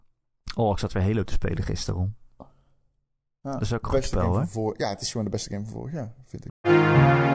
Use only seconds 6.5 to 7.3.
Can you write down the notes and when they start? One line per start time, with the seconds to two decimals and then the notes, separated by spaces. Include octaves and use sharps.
6.64 G#2 D#3 F4
6.93 D#2 C#3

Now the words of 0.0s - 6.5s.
Oh, ik zat weer Halo te spelen gisteren. om. Ja, Dat is ook een goed beste spel, game hè? voor, Ja, het is gewoon de beste game van vorig jaar, vind ik.